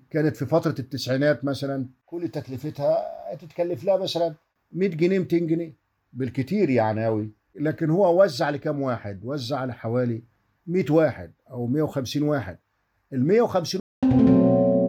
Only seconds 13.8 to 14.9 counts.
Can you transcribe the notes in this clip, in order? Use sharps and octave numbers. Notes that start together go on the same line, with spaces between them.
C4
B2
A3
F#3